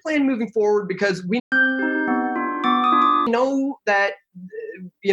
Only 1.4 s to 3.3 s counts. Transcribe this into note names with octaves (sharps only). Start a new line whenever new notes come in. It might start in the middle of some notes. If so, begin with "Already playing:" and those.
C4 G6
D#4 G4
B3
D4 F4
B3 D6
D#6
D4 F4
D6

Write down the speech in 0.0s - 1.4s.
plan moving forward? Because we